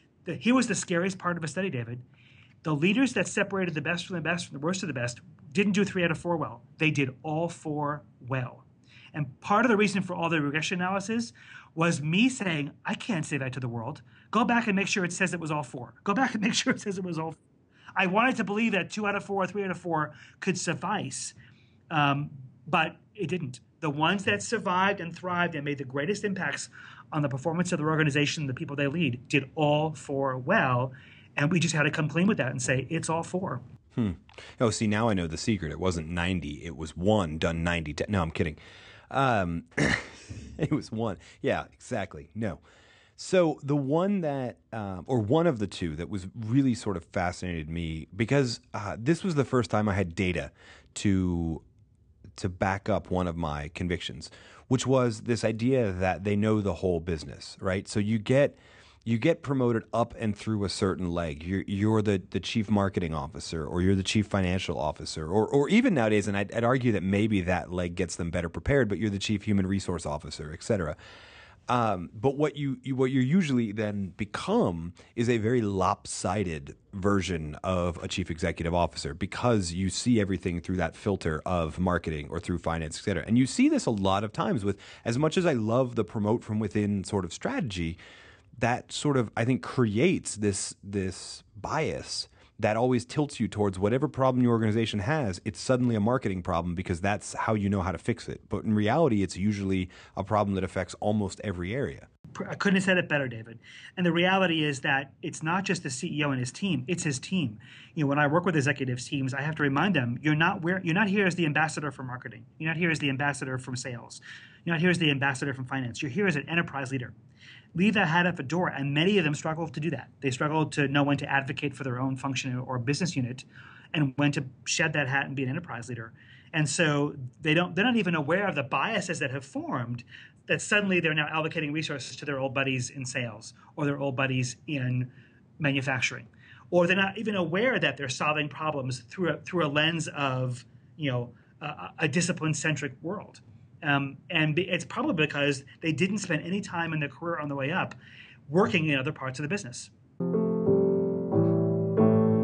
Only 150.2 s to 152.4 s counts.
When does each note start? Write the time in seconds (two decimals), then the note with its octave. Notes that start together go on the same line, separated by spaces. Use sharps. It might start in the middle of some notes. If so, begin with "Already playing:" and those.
Already playing: C3 F3
150.33 A3
150.66 C3 F3 G3
151.31 A2 E3 G3
151.97 A2 E3 A3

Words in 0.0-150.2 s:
the, here was the scariest part of a study, David. The leaders that separated the best from the best from the worst of the best didn't do three out of four well. They did all four well. And part of the reason for all the regression analysis was me saying, I can't say that to the world. Go back and make sure it says it was all four. Go back and make sure it says it was all. Four. I wanted to believe that two out of four, three out of four could suffice, um, but it didn't. The ones that survived and thrived and made the greatest impacts on the performance of their organization, the people they lead, did all four well. And we just had to come clean with that and say, it's all four. Hmm. Oh, see, now I know the secret. It wasn't 90, it was one done 90. T- no, I'm kidding. Um, it was one. Yeah, exactly. No. So the one that, um, or one of the two that was really sort of fascinated me because uh, this was the first time I had data to to back up one of my convictions, which was this idea that they know the whole business, right? So you get you get promoted up and through a certain leg. You're, you're the, the chief marketing officer, or you're the chief financial officer, or, or even nowadays, and I'd, I'd argue that maybe that leg gets them better prepared, but you're the chief human resource officer, et cetera. Um, but what you, you, what you usually then become is a very lopsided version of a chief executive officer because you see everything through that filter of marketing or through finance, et cetera. And you see this a lot of times with as much as I love the promote from within sort of strategy that sort of I think creates this this bias that always tilts you towards whatever problem your organization has, it's suddenly a marketing problem because that's how you know how to fix it. But in reality, it's usually a problem that affects almost every area. I couldn't have said it better, David. And the reality is that it's not just the CEO and his team; it's his team. You know, when I work with executives teams, I have to remind them: you're not where you're not here as the ambassador for marketing. You're not here as the ambassador from sales. You're not here as the ambassador from finance. You're here as an enterprise leader. Leave that hat at the door, and many of them struggle to do that. They struggle to know when to advocate for their own function or business unit, and when to shed that hat and be an enterprise leader. And so they don't they're not even aware of the biases that have formed that suddenly they're now allocating resources to their old buddies in sales or their old buddies in manufacturing. Or they're not even aware that they're solving problems through a, through a lens of, you know, a, a discipline centric world. Um, and it's probably because they didn't spend any time in their career on the way up working in other parts of the business.